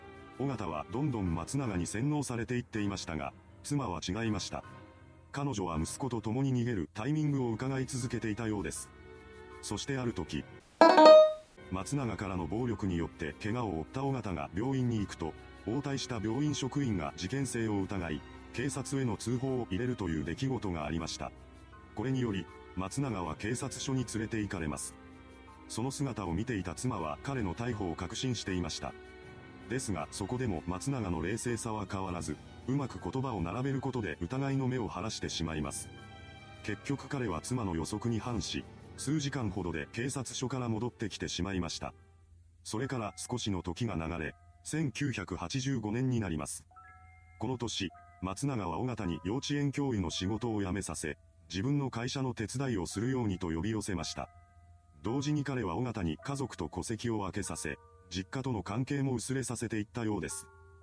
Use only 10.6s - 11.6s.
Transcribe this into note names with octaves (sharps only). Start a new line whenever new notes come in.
E4
F#4
D#4
D#5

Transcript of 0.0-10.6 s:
尾形はどんどん松永に洗脳されていっていましたが、妻は違いました。彼女は息子と共に逃げるタイミングを伺い続けていたようです。そしてある時、